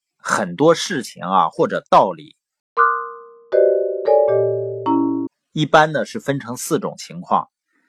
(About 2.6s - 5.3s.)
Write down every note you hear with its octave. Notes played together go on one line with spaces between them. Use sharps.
A#4 C6 D6 D#6 F6 F#6
F#4 G4 B4 C5 D5 D#5
A4 A#4 C#5 D5 G#5
A#2 G4 D#5
C#4 E4 A#5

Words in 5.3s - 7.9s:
一般呢是分成四种情况。